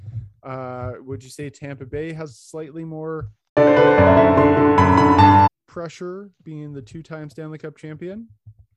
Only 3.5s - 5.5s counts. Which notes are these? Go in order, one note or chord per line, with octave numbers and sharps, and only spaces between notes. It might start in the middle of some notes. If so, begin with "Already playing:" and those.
D3 D5
C5
D3 B4
C5
F#2 D5
E5
D3 E5
D3 C6
D3
F#2 B5
D3 B5
G2 A5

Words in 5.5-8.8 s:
pressure being the two time Stanley Cup champion?